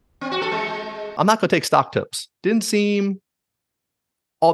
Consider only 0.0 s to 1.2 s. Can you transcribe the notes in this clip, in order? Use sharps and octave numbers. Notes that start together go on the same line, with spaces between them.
C4
F#4
A4
G#3